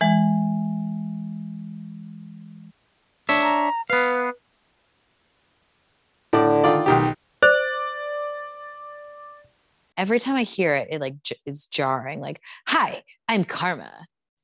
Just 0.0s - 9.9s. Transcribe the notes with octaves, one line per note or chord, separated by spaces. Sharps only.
E3 G#3
D4 C#5 E5
A#5
B3 B4 F5
A2 D3 D5
D#3 F4 D5
B1 D#3 G4
C5 D5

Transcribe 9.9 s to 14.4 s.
Every time I hear it, it like j- is jarring. Like, "Hi, I'm Karma."